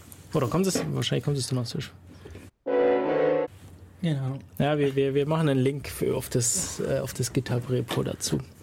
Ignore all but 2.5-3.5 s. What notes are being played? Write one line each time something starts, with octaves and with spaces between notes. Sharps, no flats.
D2 C#4 B4
D3 D#3 D4 C5 C#5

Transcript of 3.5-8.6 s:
Genau. Ja, wir, wir, wir machen einen Link für, auf das, äh, auf das GitHub-Repo dazu.